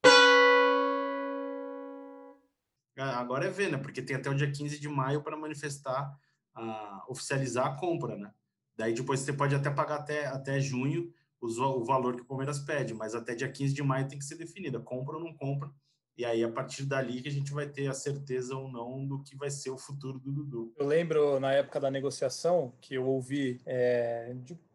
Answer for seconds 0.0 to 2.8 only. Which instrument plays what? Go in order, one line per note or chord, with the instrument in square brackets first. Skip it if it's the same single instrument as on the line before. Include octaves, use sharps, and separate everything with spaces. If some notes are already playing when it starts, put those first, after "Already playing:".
[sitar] C#4 B4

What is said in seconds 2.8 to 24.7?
Agora é ver, né? Porque tem até o dia 15 de maio para manifestar, a, oficializar a compra, né? Daí depois você pode até pagar até, até junho o valor que o Palmeiras pede, mas até dia 15 de maio tem que ser definida, compra ou não compra. E aí, a partir dali, que a gente vai ter a certeza ou não do que vai ser o futuro do Dudu. Eu lembro, na época da negociação, que eu ouvi é, de